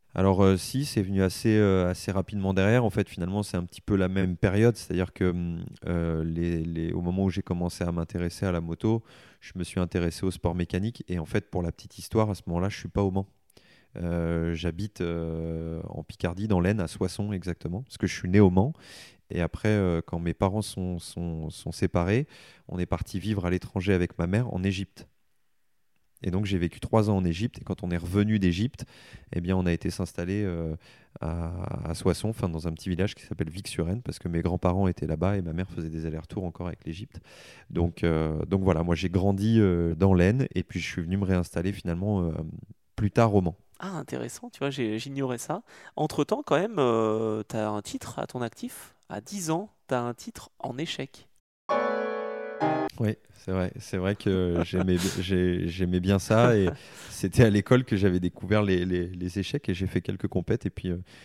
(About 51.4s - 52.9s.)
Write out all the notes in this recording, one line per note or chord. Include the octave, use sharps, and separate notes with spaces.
A3 B3 C#5 D5 G#5 C#6
C3 D#3 D#5 G#5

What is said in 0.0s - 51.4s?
Alors euh, si, c'est venu assez, euh, assez rapidement derrière. En fait, finalement, c'est un petit peu la même période. C'est-à-dire que hum, au moment où j'ai commencé à m'intéresser à la moto, je me suis intéressé au sport mécanique. Et en fait, pour la petite histoire, à ce moment-là, je suis pas au Mans. J'habite en Picardie, dans l'Aisne, à Soissons exactement, parce que je suis né au Mans. Et après, quand mes parents sont, sont séparés, on est parti vivre à l'étranger avec ma mère en Égypte. Et donc j'ai vécu trois ans en Égypte. Et quand on est revenu d'Égypte, eh bien, on a été s'installer euh, à, Soissons, dans un petit village qui s'appelle Vic-sur-Aisne, parce que mes grands-parents étaient là-bas et ma mère faisait des allers-retours encore avec l'Égypte. Donc, euh, voilà, moi j'ai grandi euh, dans l'Aisne et puis je suis venu me réinstaller finalement plus tard au Mans. Ah, intéressant, tu vois, j'ignorais ça. Entre-temps, quand même, euh, t'as un titre à ton actif. À 10 ans, t'as un titre en échec.